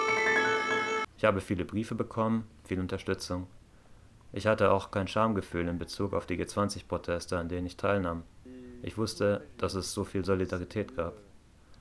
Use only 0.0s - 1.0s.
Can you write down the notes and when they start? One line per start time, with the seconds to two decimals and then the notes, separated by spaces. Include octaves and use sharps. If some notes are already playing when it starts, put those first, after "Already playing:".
Already playing: A4 D6 E6
0.08 C#7
0.17 B6
0.26 A6
0.36 G#6
0.45 F#6
0.71 G#6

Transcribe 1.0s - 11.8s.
Ich habe viele Briefe bekommen, viel Unterstützung, ich hatte auch kein Schamgefühl in Bezug auf die G20-Proteste, an denen ich teilnahm. Ich wusste, dass es so viel Solidarität gab.